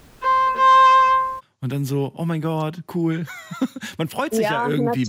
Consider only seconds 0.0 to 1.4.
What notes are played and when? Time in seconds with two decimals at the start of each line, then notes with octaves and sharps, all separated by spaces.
0.23 C5
0.57 C5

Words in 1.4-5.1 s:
Und dann so, oh mein Gott, cool. man freut sich ja, Ja, irgendwie, natürlich.